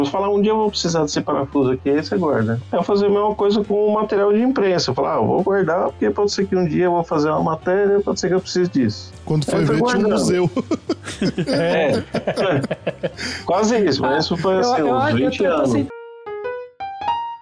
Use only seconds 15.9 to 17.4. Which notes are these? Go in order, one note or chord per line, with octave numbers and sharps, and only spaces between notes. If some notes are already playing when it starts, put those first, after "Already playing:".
Already playing: A#4
G#4
B4
G5
G#5
A#5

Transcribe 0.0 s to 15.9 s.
Você fala, um dia eu vou precisar desse parafuso aqui, aí você guarda. Aí eu fazia a mesma coisa com o material de imprensa. Eu falava, ah, eu vou guardar, porque pode ser que um dia eu vou fazer uma matéria, pode ser que eu precise disso. Quando foi ver, tinha um museu. É. Quase isso, mas isso foi Eu, assim, eu, uns acho- eu, 20 tô, anos.